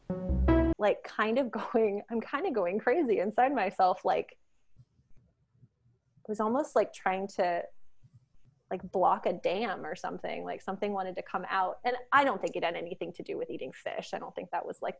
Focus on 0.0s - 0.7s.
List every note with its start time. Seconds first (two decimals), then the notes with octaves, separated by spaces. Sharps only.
0.10 F#3
0.29 C2
0.48 B2 E4 E5